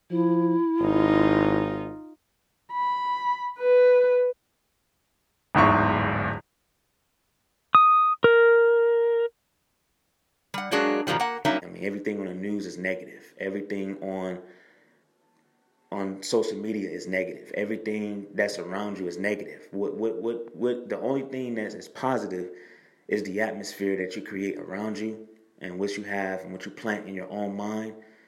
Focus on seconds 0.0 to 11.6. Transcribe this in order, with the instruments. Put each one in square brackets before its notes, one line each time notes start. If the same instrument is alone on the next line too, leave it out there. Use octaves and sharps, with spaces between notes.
[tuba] F3 [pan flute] E4
[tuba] G#1 [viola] D#4 F4
[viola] B5
B4
[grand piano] D1 G1 E2 G#2 E4 C#6
[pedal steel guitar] D#6
A#4
[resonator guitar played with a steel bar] G3 F#5
F#3 G#3 A#3 D4 F#4 G#4
G#2 B2 D#3 F3 G3
A#3 F#5
F#3 G3 A#3 C#4 D#4 E5